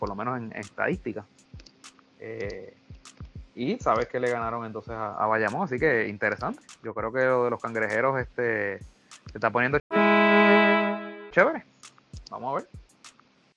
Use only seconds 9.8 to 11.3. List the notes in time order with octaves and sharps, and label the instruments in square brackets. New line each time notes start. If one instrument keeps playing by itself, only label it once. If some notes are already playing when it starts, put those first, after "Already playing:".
[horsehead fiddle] G#3 [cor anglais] E4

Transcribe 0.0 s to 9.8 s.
por lo menos en, estadística. Eh, y sabes que le ganaron entonces a, Bayamón, así que interesante. Yo creo que lo de los cangrejeros este, se está poniendo